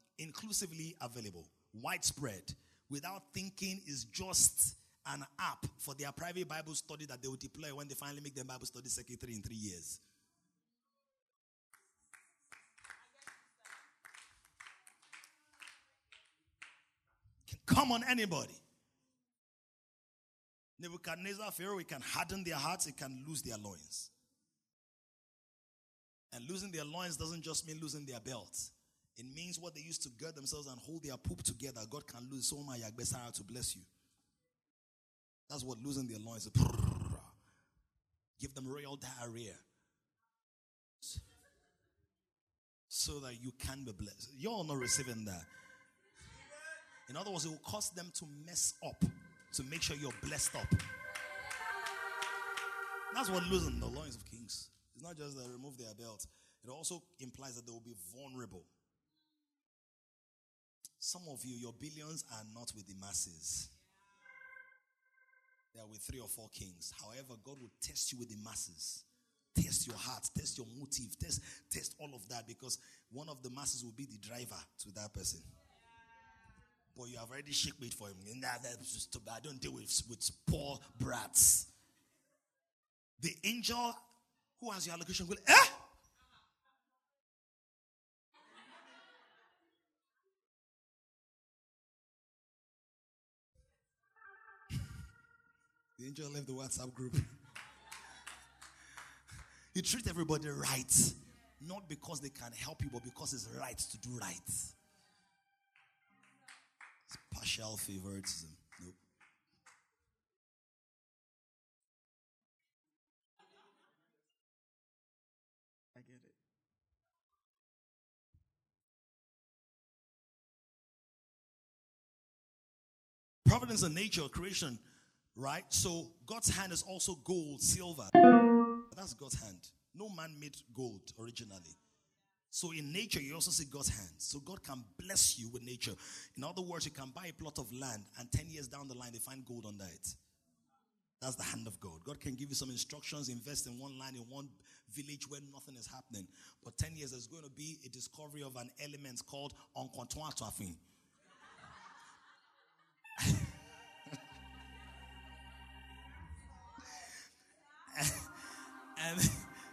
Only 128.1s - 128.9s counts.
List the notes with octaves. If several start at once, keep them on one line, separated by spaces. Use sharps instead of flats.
F4
B3
A#3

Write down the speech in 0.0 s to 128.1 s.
inclusively available, widespread, without thinking is just an app for their private Bible study that they will deploy when they finally make their Bible study secretary in three years. Come on anybody. Nebuchadnezzar, Pharaoh, it can harden their hearts, it can lose their loins. And losing their loins doesn't just mean losing their belts. It means what they used to gird themselves and hold their poop together. God can lose so much to bless you. That's what losing their loins. Give them royal diarrhea. So that you can be blessed. You're not receiving that. In other words, it will cause them to mess up to make sure you're blessed up. That's what losing the loins of kings. It's not just that remove their belt, it also implies that they will be vulnerable. Some of you, your billions are not with the masses. They are with three or four kings. However, God will test you with the masses. Test your heart, test your motive, test, test all of that because one of the masses will be the driver to that person. But you have already shake for him. I don't deal with, with poor brats. The angel who has your allocation will, eh? The angel left the WhatsApp group. you treat everybody right, not because they can help you, but because it's right to do right. It's partial favoritism. Nope. I get it. Providence and nature, creation Right? So God's hand is also gold, silver.